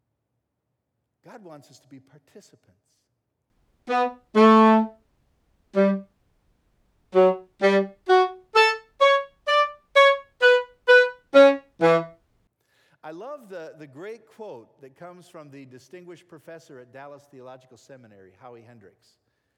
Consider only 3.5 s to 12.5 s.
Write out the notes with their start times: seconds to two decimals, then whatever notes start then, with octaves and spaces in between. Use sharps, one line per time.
3.89 B3
4.36 A3
5.76 G3
7.15 F#3
7.62 G3
8.08 F#4
8.55 A4
9.01 C#5
9.48 D5
9.96 C#5
10.42 B4
10.88 B4
11.35 C#4
11.82 E3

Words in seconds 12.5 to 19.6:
I love the, the great quote that comes from the distinguished professor at Dallas Theological Seminary, Howie Hendricks.